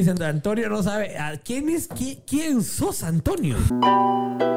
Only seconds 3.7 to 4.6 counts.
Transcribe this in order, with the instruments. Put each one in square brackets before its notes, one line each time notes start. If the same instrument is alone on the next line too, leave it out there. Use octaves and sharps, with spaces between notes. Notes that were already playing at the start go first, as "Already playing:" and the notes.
Already playing: [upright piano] B2
[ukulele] G4 D5 G5 B5
E4 G4 B4 E5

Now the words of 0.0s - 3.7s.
Dicen, Antonio no sabe. ¿A ¿Quién es? ¿Quién, quién sos, Antonio?